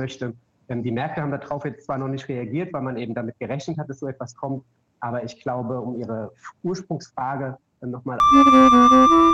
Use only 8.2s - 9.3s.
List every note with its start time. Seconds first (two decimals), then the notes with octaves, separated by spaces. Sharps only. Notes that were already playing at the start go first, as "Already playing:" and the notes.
Already playing: D6
8.32 C#4
8.45 C#4
8.51 C4
8.70 B3
8.89 C4
9.09 E4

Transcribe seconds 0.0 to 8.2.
möchte. Ähm, die Märkte haben darauf jetzt zwar noch nicht reagiert, weil man eben damit gerechnet hat, dass so etwas kommt, aber ich glaube, um Ihre Ursprungsfrage nochmal